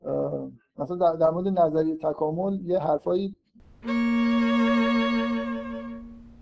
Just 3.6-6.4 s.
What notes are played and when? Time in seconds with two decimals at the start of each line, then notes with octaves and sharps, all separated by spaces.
3.84 A#3 C#5